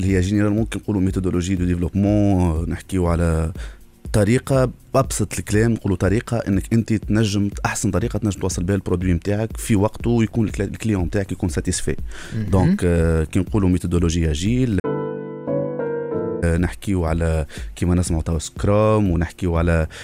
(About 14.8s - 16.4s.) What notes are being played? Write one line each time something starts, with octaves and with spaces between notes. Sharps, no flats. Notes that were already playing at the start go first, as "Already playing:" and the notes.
D3 G3 B3 E4 A4 B4
D3 G3 B3 E4 B4 C#5
A#4 C5
A2 F3 A#3 D#4 A4 B4